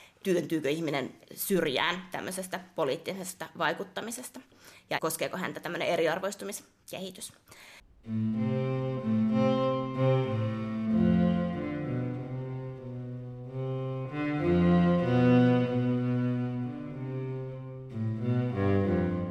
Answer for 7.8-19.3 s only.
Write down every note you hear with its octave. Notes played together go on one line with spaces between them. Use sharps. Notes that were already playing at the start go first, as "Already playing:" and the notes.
A2 A3
C3 C4
A2 A3
C3 C4
C3 C4
A2 A3
F2 F3
D3
B2
C3
B2
C3
D3
F2 F3
B2 B3
B2 B3
D3
C3
A2
B2
G2
F2